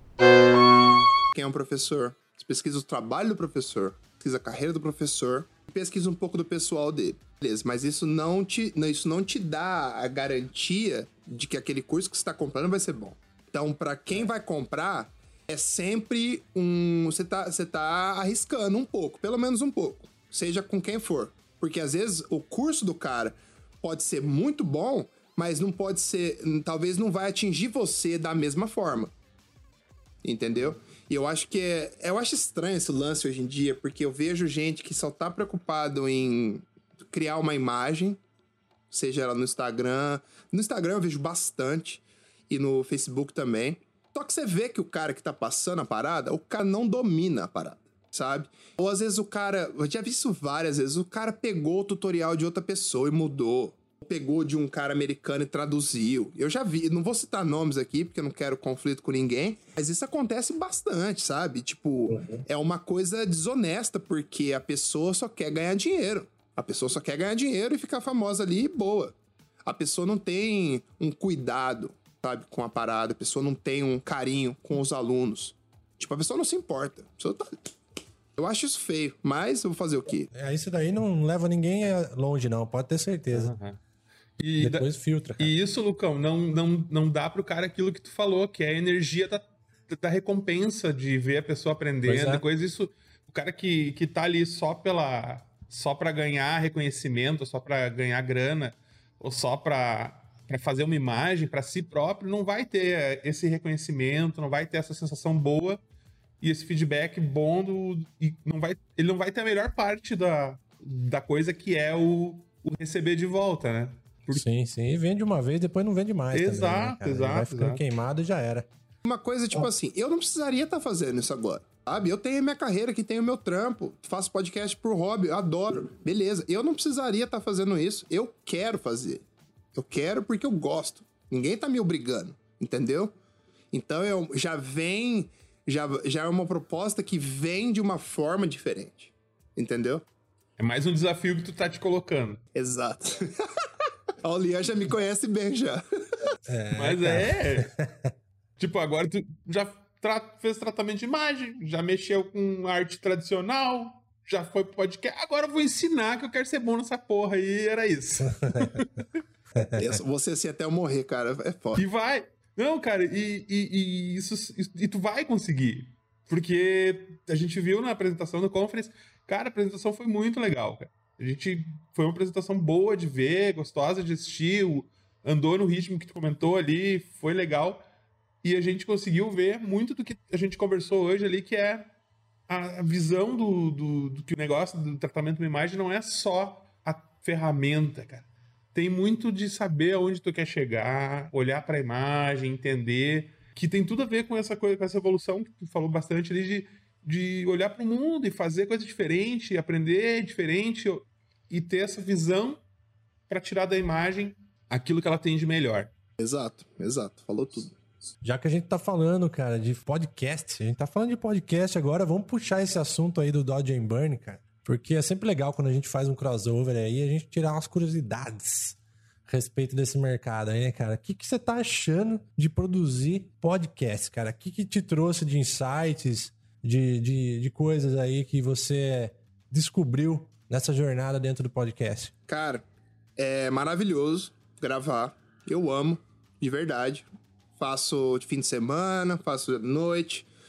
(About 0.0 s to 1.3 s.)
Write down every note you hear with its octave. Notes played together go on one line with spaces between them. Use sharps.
B2 C5
C#6